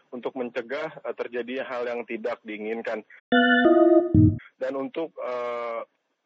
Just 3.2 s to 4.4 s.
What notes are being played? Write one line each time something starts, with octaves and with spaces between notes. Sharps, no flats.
B3 F5 F#6 A6
E4 F4 D#5
G2 A#2 D#3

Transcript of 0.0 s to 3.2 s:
untuk mencegah uh, terjadi hal yang tidak diinginkan.